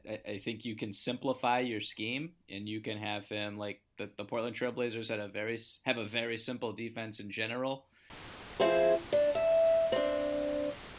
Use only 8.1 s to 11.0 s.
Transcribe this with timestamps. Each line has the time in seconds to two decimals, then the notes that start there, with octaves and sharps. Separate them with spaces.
8.60 F3 C4 E4 G#4 C5
9.12 D4
9.35 E5
9.92 C4 D4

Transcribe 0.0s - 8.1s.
I, I think you can simplify your scheme, and you can have him like the, the Portland Trailblazers had a very have a very simple defense in general,